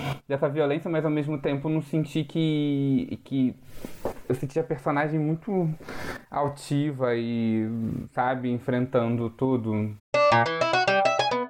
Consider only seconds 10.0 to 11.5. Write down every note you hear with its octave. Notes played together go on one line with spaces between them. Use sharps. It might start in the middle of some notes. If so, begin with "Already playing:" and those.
D4
A#2
E3
E4
F#4
G3
E5
G#5
B3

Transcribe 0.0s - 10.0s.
dessa violência, mas ao mesmo tempo não senti que, que eu senti a personagem muito altiva e, sabe, enfrentando tudo.